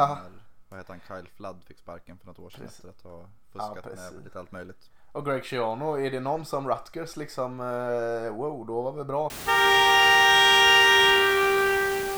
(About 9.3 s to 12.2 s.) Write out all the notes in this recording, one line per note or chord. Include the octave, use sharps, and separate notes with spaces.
G4 A#4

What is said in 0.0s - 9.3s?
Ja. När, vad heter han, Kyle Flood fick sparken för något år sedan precis. efter att ha fuskat ja, med lite allt möjligt. Och Greg Schiano, är det någon som Rutgers liksom, eh, wow då var vi bra